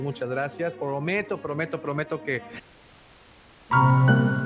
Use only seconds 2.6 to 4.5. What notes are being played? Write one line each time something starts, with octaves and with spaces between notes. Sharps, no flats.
A#1 C3 A#5 B5 C#6 F6
B2 G3 A#3 F#6